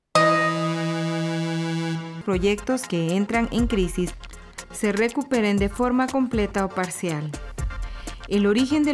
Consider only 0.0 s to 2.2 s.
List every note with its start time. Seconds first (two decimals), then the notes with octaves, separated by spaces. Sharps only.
0.15 E3 D#5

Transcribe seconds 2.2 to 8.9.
proyectos que entran en crisis se recuperen de forma completa o parcial. El origen de